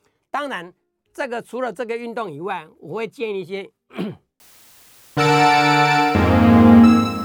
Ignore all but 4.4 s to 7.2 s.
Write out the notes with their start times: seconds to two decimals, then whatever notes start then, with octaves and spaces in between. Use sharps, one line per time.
5.17 D3 A#4 F#5 A5 E6 D7
6.15 F2 G#2 G#3 A#3
6.83 E6